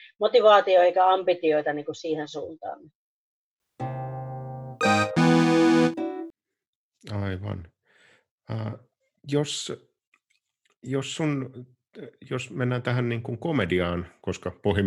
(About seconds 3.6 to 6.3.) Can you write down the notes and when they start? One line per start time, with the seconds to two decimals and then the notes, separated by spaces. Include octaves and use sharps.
3.80 D#2 C3
4.81 G#2 A#4 C5 D#5 G5 D#6
5.16 D#3 E3 G#3 B3 E4
5.97 D4 E4 F#4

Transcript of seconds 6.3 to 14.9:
Aivan. Uh, jos, jos, sun, jos mennään tähän niin kuin komediaan, koska